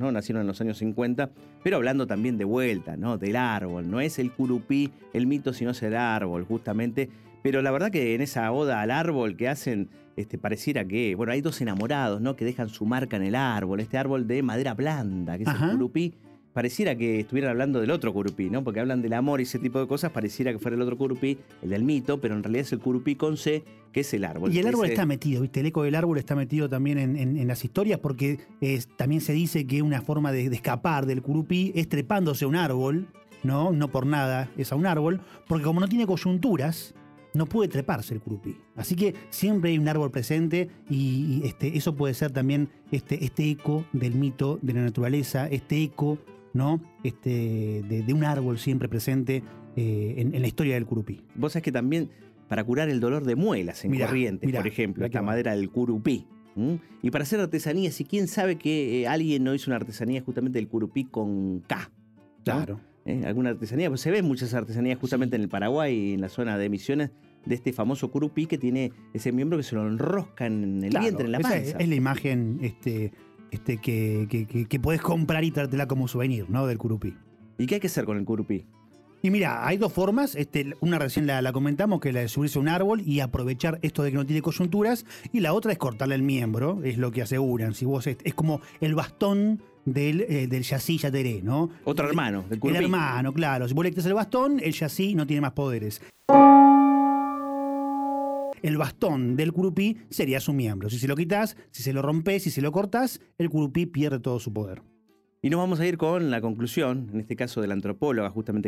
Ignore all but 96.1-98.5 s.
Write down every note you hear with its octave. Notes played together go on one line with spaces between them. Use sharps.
C#4 D5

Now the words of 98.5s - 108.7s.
El bastón del curupí sería su miembro. Si se lo quitas, si se lo rompes, si se lo cortas, el curupí pierde todo su poder. Y nos vamos a ir con la conclusión, en este caso de la antropóloga justamente